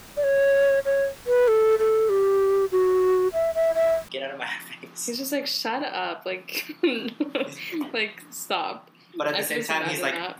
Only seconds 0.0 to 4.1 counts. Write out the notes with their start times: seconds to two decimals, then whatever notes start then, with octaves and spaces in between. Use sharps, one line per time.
0.17 D5
0.24 C#5
0.85 C#5
1.27 B4
1.48 A4
1.79 A4
2.09 G4
2.72 F#4
3.33 E5
3.55 E5
3.75 E5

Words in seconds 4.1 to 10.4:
get out of my face." He's just like, shut up, like, like stop. but at I the same time, he's like, that.